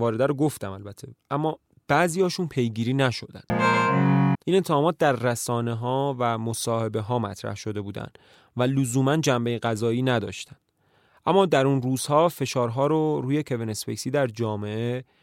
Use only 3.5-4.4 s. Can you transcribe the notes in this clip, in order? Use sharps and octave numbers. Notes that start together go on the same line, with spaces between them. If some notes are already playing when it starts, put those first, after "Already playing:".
Already playing: A#2 F3 G#3
A#4 C5
C#3 F#3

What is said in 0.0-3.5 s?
وارده رو گفتم البته اما بعضیاشون پیگیری نشدن.